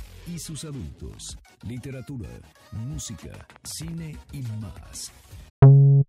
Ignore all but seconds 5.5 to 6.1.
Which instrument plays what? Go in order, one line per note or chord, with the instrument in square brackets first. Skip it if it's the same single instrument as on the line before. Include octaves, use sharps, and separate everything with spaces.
[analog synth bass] C#3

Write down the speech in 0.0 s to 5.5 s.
y sus adultos. Literatura, música, cine y más.